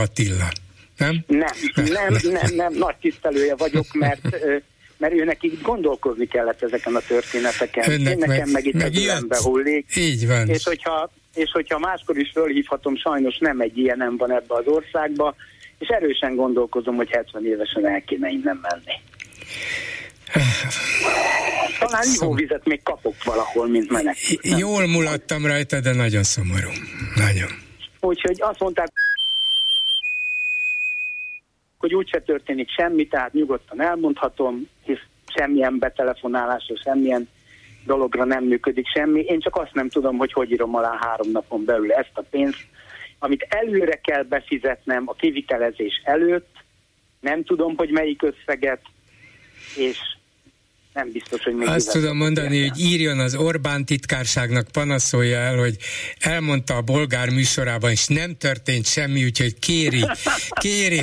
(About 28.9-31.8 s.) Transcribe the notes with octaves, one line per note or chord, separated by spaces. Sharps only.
G#6
G7
D#7